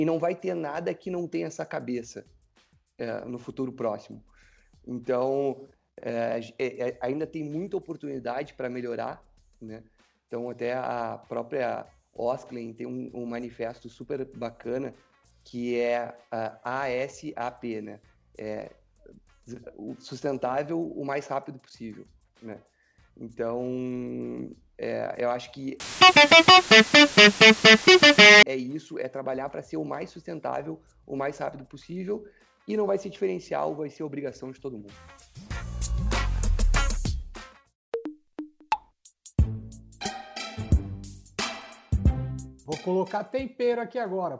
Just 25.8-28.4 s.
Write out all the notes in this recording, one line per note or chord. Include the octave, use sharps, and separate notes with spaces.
F#4
D4
E4
F#4
A3
D4
G#3
A3
A3
F#4
D4
G#3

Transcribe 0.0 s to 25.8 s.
e, não vai ter nada que não tenha essa cabeça é, no futuro próximo. Então, é, é, é ainda tem muita oportunidade para melhorar, né? Então, até a própria Osklen tem um, um, manifesto super bacana que é a ASAP, né? É, sustentável o mais rápido possível, né? Então, é, eu acho que